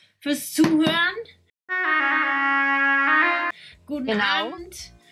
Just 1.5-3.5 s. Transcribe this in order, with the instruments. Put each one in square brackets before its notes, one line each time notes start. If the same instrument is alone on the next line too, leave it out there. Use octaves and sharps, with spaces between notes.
[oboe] F#4
D#4
C#4
D#4
C#4
D#4
F4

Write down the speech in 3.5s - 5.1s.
Guten Genau. Abend.